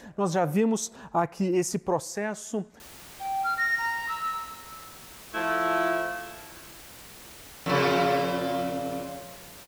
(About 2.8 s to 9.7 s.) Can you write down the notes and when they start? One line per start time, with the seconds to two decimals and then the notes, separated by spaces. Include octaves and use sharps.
3.20 G5
3.44 F6
3.58 A#6
3.78 A#5
4.09 E6
5.34 F3 A3 E4 F4
7.66 F2 A#2 C#3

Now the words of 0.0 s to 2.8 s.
nós já vimos ah, que esse processo